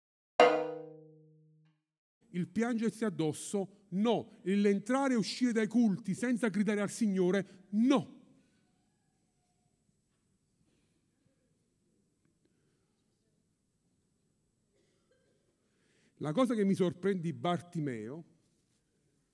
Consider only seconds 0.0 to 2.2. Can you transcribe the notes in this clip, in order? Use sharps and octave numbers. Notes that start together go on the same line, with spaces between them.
D#3 B4 F5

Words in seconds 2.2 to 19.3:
Il piangersi addosso no. L'entrare e uscire dai culti senza gridare al Signore no. La cosa che mi sorprende di Bartimeo